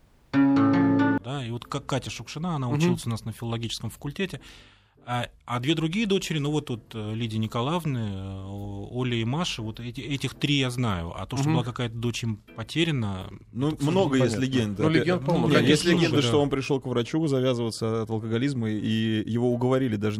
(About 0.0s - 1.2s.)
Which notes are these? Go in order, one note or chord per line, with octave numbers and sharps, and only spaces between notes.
C#3
A2
F3
D4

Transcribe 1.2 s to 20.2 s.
да, и вот как Катя Шукшина, она училась у нас на филологическом факультете, а, а две другие дочери, ну вот тут э, Лидия Николаевна, э, Оля и Маша, вот эти, этих три я знаю, а то, что Мгм. была какая-то дочь им потеряна, Ну, это много есть понятно. легенд. Ну, легенд Нет, конечно. есть легенда, Да. что он пришел к врачу завязываться от алкоголизма, и его уговорили даже